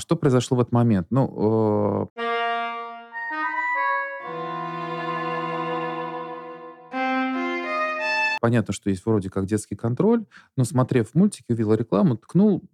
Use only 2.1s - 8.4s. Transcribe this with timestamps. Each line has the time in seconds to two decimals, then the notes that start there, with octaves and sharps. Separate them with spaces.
2.18 A#3
3.14 A#5
3.31 D#4
3.43 B5
3.55 B5
3.76 C#5
4.21 E3 B3 F4
6.93 C4
7.34 F4
7.66 D#5
8.00 A5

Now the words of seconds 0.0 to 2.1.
что произошло в этот момент? Ну,